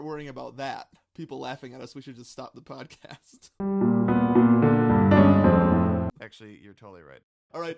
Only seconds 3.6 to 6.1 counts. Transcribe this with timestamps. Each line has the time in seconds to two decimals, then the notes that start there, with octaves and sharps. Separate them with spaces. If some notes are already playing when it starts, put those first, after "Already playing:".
Already playing: G3
3.81 A#2
4.08 A#2 B3
4.35 A#2
4.62 D3
4.89 G2
5.11 D4
5.17 G#3 C#4
5.44 F2 C4
5.71 A2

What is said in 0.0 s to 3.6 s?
worrying about that people laughing at us we should just stop the podcast